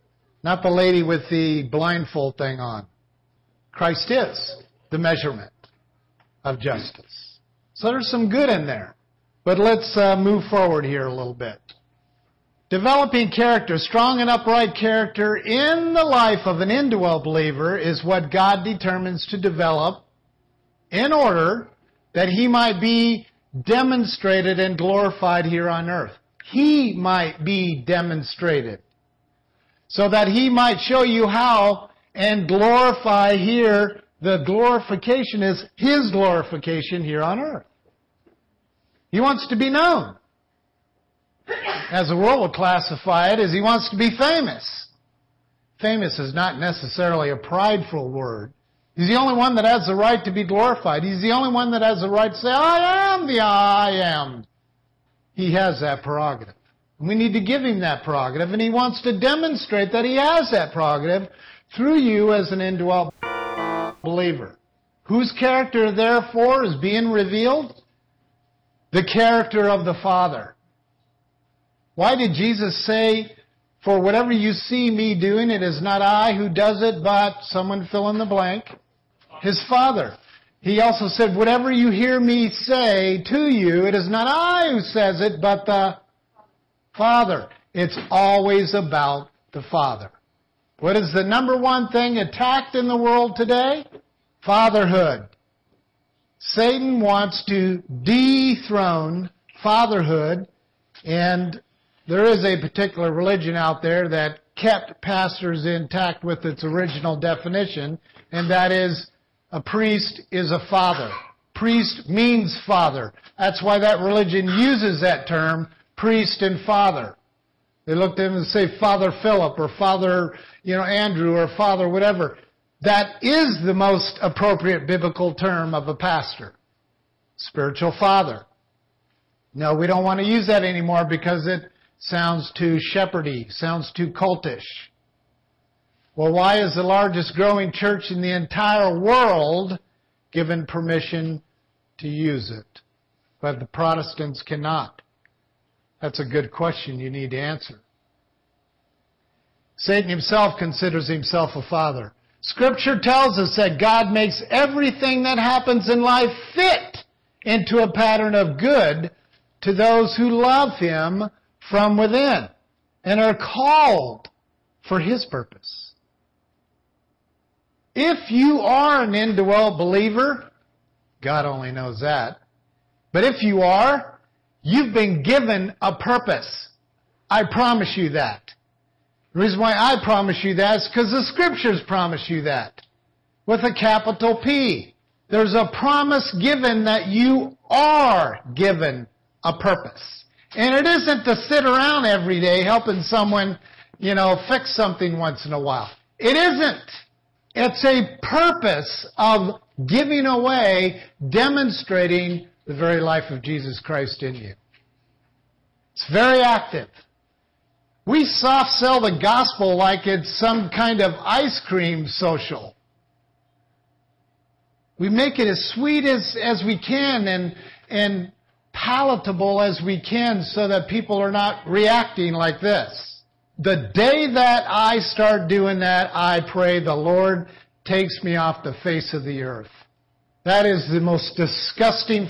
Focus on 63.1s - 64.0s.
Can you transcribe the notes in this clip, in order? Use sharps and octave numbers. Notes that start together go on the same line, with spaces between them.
A2 F4 A#4 B4 D6
E3 A3 B5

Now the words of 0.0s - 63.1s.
Not the lady with the blindfold thing on. Christ is the measurement of justice. So there's some good in there. But let's uh, move forward here a little bit. Developing character, strong and upright character in the life of an indwell believer is what God determines to develop in order that he might be demonstrated and glorified here on earth. He might be demonstrated so that he might show you how and glorify here. The glorification is his glorification here on earth. He wants to be known. As the world will classify it, as he wants to be famous. Famous is not necessarily a prideful word. He's the only one that has the right to be glorified. He's the only one that has the right to say, I am the I am. He has that prerogative. We need to give him that prerogative, and he wants to demonstrate that he has that prerogative through you as an indwelt